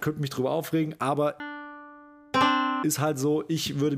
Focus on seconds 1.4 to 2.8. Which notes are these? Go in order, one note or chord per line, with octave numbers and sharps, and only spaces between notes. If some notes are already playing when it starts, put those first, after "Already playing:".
Already playing: D4
C4
D4